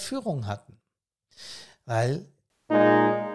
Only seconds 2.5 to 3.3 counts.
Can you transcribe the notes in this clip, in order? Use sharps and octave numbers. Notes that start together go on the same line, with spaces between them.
A#2 G#3 D#4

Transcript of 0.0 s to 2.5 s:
Führung hatten. Weil